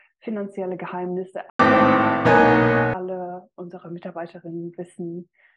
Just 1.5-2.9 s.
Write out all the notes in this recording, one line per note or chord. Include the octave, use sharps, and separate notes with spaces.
G#1 A2 C4 B4 D6
B1 A#3 B3 D#4 C#5 G#5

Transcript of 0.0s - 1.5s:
finanzielle Geheimnisse.